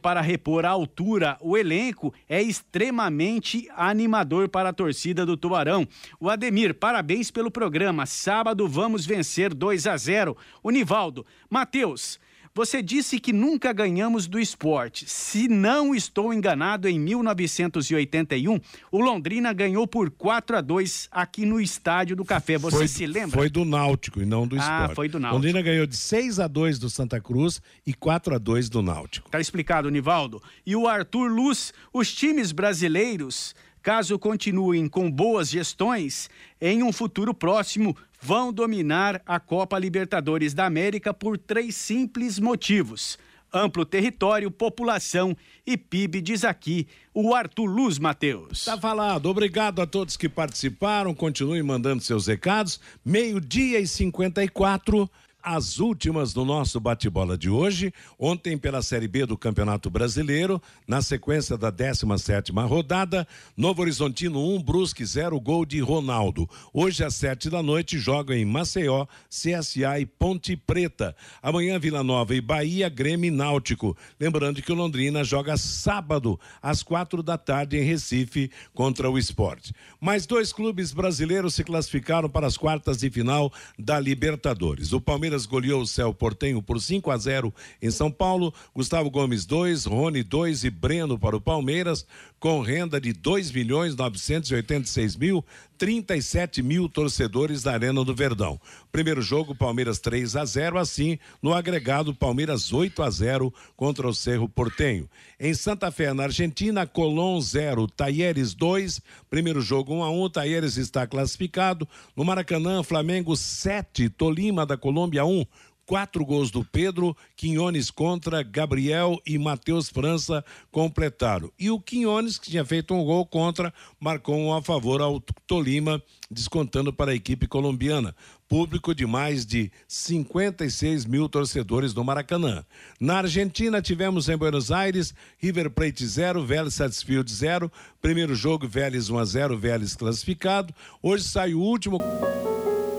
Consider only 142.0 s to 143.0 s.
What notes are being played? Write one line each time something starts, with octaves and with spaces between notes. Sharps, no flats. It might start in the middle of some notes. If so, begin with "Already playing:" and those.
Already playing: E2 B2 F#3 A#3 D#5
C#5
A4
G#4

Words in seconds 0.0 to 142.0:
para repor a altura, o elenco é extremamente animador para a torcida do Tubarão. O Ademir, parabéns pelo programa. Sábado vamos vencer 2 a 0. O Nivaldo, Matheus, você disse que nunca ganhamos do esporte. Se não estou enganado, em 1981, o Londrina ganhou por 4 a 2 aqui no Estádio do Café. Você foi, se lembra? Foi do Náutico e não do esporte. Ah, foi do Náutico. Londrina ganhou de 6 a 2 do Santa Cruz e 4 a 2 do Náutico. Tá explicado, Nivaldo. E o Arthur Luz, os times brasileiros caso continuem com boas gestões, em um futuro próximo vão dominar a Copa Libertadores da América por três simples motivos: amplo território, população e PIB, diz aqui o Arthur Luz Matheus. Tá falado. Obrigado a todos que participaram. Continue mandando seus recados. Meio-dia e 54 as últimas do nosso bate-bola de hoje. Ontem, pela Série B do Campeonato Brasileiro, na sequência da 17 rodada, Novo Horizontino 1, um, Brusque 0, gol de Ronaldo. Hoje, às sete da noite, jogam em Maceió, CSA e Ponte Preta. Amanhã, Vila Nova e Bahia, Grêmio e Náutico. Lembrando que o Londrina joga sábado, às quatro da tarde, em Recife, contra o esporte. Mais dois clubes brasileiros se classificaram para as quartas de final da Libertadores. O Palmeiras Palmeiras goleou o Céu Portenho por 5 a 0 em São Paulo. Gustavo Gomes 2, Rony 2 e Breno para o Palmeiras, com renda de 2 milhões 986 mil, 37 mil torcedores da Arena do Verdão. Primeiro jogo, Palmeiras 3 a 0 assim, no agregado, Palmeiras 8 a 0 contra o Cerro Portenho. Em Santa Fé, na Argentina, Colón 0, Taieres 2, primeiro jogo 1 a 1 Taieres está classificado. No Maracanã, Flamengo 7, Tolima da Colômbia 1, quatro gols do Pedro, Quinhones contra Gabriel e Matheus França completaram. E o Quinhones, que tinha feito um gol contra, marcou um a favor ao Tolima, descontando para a equipe colombiana público de mais de 56 mil torcedores no Maracanã. Na Argentina, tivemos em Buenos Aires River Plate 0, Vélez Sarsfield 0. Primeiro jogo, Vélez 1 a 0, Vélez classificado. Hoje sai o último